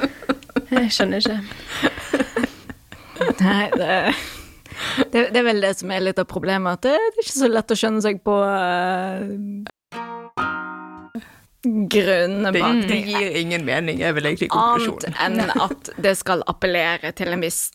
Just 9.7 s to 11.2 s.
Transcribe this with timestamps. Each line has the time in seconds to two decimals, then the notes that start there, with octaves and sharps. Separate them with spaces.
9.92 F3 A#3 A#4
10.37 F#3 C4 D#4 D#6 F6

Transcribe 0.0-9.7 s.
Jeg skjønner ikke. Nei, det, det, det er vel det som er litt av problemet, at det, det er ikke så lett å skjønne seg på uh,